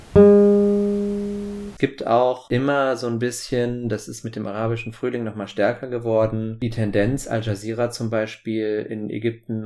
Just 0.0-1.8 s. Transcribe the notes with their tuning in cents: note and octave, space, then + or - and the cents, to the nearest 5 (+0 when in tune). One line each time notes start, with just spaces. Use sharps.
G#3 -35